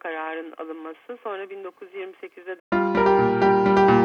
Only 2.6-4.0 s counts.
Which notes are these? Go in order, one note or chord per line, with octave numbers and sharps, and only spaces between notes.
G3 F4
G3 A#4
G4
A#2
G3 G4
G3
G4
A#2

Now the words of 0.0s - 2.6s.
kararının alınması. Sonra 1928'de